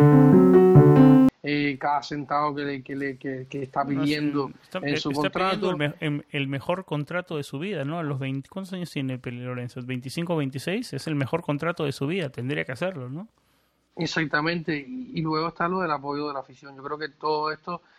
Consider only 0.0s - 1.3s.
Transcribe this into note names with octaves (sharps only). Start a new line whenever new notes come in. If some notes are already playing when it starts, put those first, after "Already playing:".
Already playing: D3
C4
F#3
F#4
D3
C4